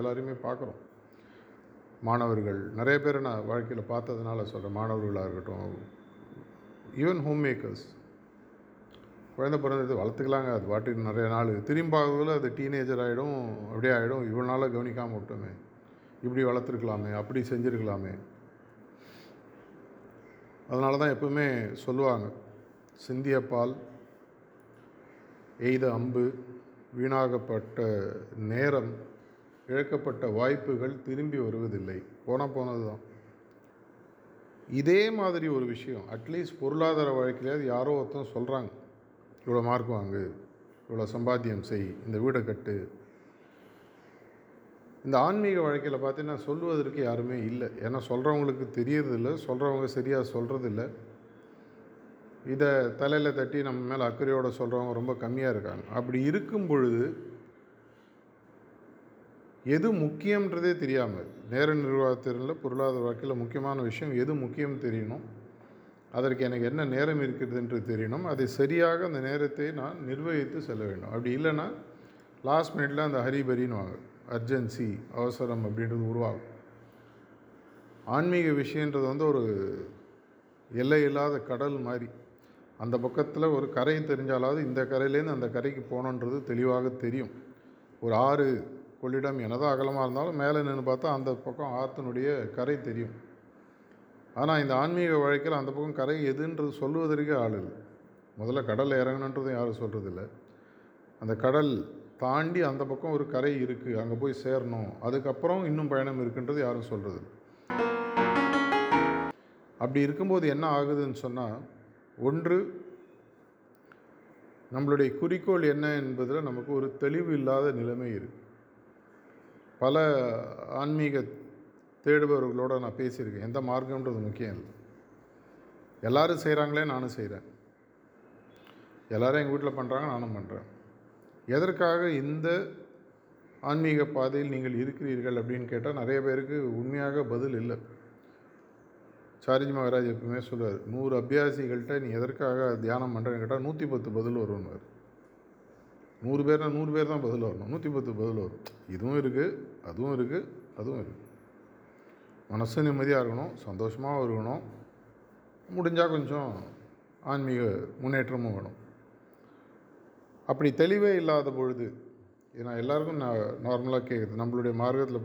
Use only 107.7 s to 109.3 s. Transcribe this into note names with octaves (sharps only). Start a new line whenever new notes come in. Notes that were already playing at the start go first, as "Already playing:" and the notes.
Already playing: A#2 F#3 B3
A#3
A#2 F#3 A#3
C#4
C#4
G#4
E2 C#3 E3 A#4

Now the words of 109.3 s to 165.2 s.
அப்படி இருக்கும்போது என்ன ஆகுதுன்னு சொன்னால் ஒன்று நம்மளுடைய குறிக்கோள் என்ன என்பதில் நமக்கு ஒரு தெளிவு இல்லாத நிலைமை இருக்குது பல ஆன்மீக தேடுபவர்களோடு நான் பேசியிருக்கேன். எந்த மார்க்கம்ன்றது முக்கியம் இல்லை. எல்லோரும் செய்கிறாங்களே நானும் செய்கிறேன் எல்லாரும் எங்கள் வீட்டில் பண்ணுறாங்க நானும் பண்ணுறேன் எதற்காக இந்த ஆன்மீக பாதையில் நீங்கள் இருக்கிறீர்கள் அப்படின்னு கேட்டால் நிறைய பேருக்கு உண்மையாக பதில் இல்லை. சாரிஜி மகாராஜ் எப்பவுமே சொல்லுவார் நூறு அபியாசிகள்கிட்ட நீ எதற்காக தியானம் பண்ணுறேன்னு கேட்டால் நூற்றி பத்து பதில் வரும்னுவார். நூறு பேர்னா நூறு பேர் தான் பதில் வரணும். நூற்றி பத்து பதில் வரும். இதுவும் இருக்குது அதுவும் இருக்குது அதுவும் இருக்குது மனசு நிம்மதியாக இருக்கணும் சந்தோஷமாகவும் இருக்கணும். முடிஞ்சால் கொஞ்சம் ஆன்மீக முன்னேற்றமும் வேணும். அப்படி தெளிவே இல்லாத பொழுது ஏன்னா எல்லாருக்கும் நான் நார்மலாக கேட்குது நம்மளுடைய மார்க்கத்தில்